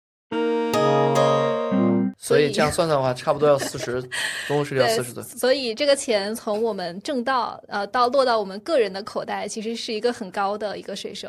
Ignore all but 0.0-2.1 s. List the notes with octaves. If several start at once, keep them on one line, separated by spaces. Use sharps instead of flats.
A#3 D#4 A#4
C#3 G#4 D#5
G#4 C5 C#5 D#5
A#2 G3 C4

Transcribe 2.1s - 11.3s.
所以这样算算的话，差不多要四十，综合税率要对四十多。所以这个钱从我们挣到呃到落到我们个人的口袋，其实是一个很高的一个税收。